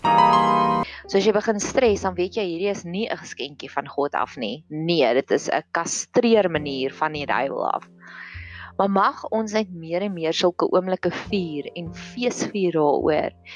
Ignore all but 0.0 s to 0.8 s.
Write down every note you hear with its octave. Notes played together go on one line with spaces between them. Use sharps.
E3 G3 A#3 D#4 G#4 A#5
B5
C6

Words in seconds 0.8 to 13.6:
So as jy begin stres, dan weet jy hierdie is nie 'n geskenkie van God af nie. Nee, dit is 'n kastreer manier van die duiwel af. Maar mag ons net meer en meer sulke oomblikke vier en feesvier daaroor.